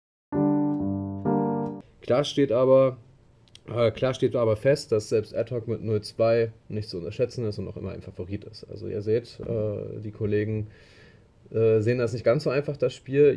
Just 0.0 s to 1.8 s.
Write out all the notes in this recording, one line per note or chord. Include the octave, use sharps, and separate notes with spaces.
D3 G3 D4
G2
D3 G3 A#3 D4